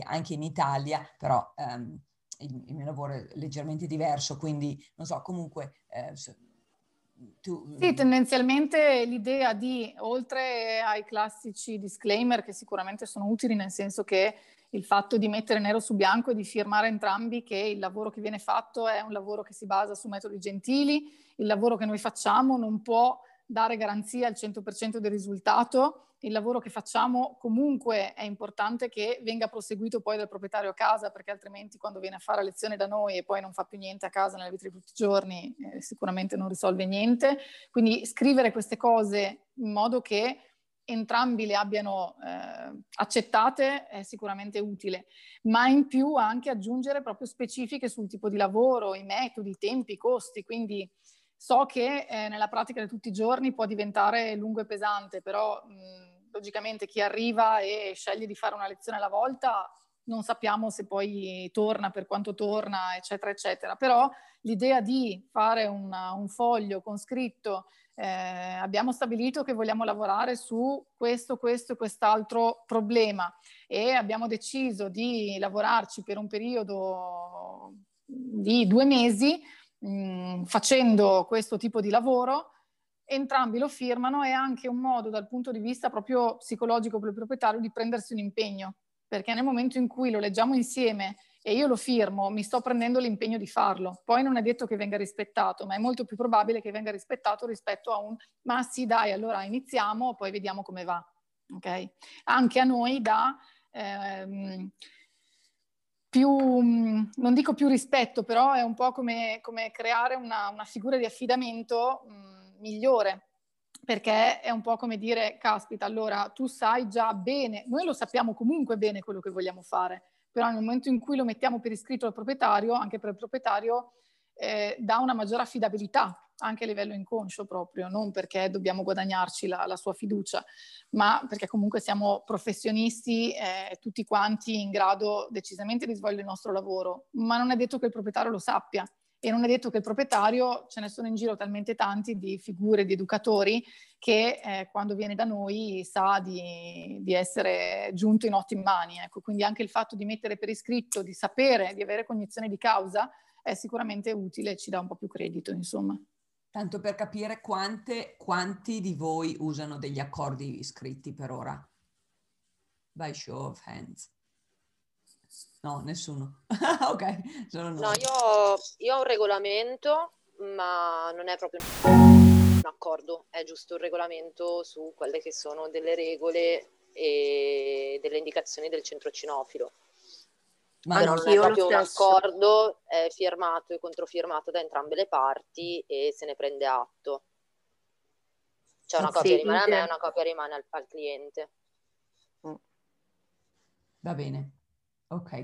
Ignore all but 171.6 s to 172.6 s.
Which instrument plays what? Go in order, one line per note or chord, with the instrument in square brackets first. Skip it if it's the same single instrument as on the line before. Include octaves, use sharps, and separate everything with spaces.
[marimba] F#2 C#3 F#3 A#3 G#5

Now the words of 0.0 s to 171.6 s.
anche in Italia, però ehm, il, il, mio lavoro è leggermente diverso, quindi non so, comunque... Eh, tu... Sì, tendenzialmente l'idea di, oltre ai classici disclaimer che sicuramente sono utili nel senso che il fatto di mettere nero su bianco e di firmare entrambi che il lavoro che viene fatto è un lavoro che si basa su metodi gentili, il lavoro che noi facciamo non può dare garanzia al 100% del risultato, il lavoro che facciamo comunque è importante che venga proseguito poi dal proprietario a casa, perché altrimenti quando viene a fare lezione da noi e poi non fa più niente a casa nella vita di tutti i giorni, eh, sicuramente non risolve niente. Quindi scrivere queste cose in modo che entrambi le abbiano eh, accettate è sicuramente utile, ma in più anche aggiungere proprio specifiche sul tipo di lavoro, i metodi, i tempi, i costi, quindi so che eh, nella pratica di tutti i giorni può diventare lungo e pesante, però mh, logicamente chi arriva e sceglie di fare una lezione alla volta non sappiamo se poi torna, per quanto torna, eccetera, eccetera. Però l'idea di fare una, un foglio con scritto eh, abbiamo stabilito che vogliamo lavorare su questo, questo e quest'altro problema e abbiamo deciso di lavorarci per un periodo di due mesi mh, mm, facendo questo tipo di lavoro entrambi lo firmano è anche un modo dal punto di vista proprio psicologico per il proprietario di prendersi un impegno perché nel momento in cui lo leggiamo insieme e io lo firmo, mi sto prendendo l'impegno di farlo. Poi non è detto che venga rispettato, ma è molto più probabile che venga rispettato rispetto a un ma sì, dai, allora iniziamo, poi vediamo come va. Okay? Anche a noi dà ehm, più, non dico più rispetto, però è un po' come, come creare una, una, figura di affidamento mh, migliore perché è un po' come dire, caspita, allora tu sai già bene, noi lo sappiamo comunque bene quello che vogliamo fare, però nel momento in cui lo mettiamo per iscritto al proprietario, anche per il proprietario, eh, dà una maggiore affidabilità, anche a livello inconscio proprio, non perché dobbiamo guadagnarci la, la sua fiducia, ma perché comunque siamo professionisti, eh, tutti quanti in grado decisamente di svolgere il nostro lavoro, ma non è detto che il proprietario lo sappia e non è detto che il proprietario, ce ne sono in giro talmente tanti di figure, di educatori, che eh, quando viene da noi sa di, di, essere giunto in ottime mani. Ecco. Quindi anche il fatto di mettere per iscritto, di sapere, di avere cognizione di causa, è sicuramente utile e ci dà un po' più credito, insomma. Tanto per capire quante, quanti di voi usano degli accordi iscritti per ora? By show of hands. No, nessuno. ok, solo no. no io, io, ho un regolamento, ma non è proprio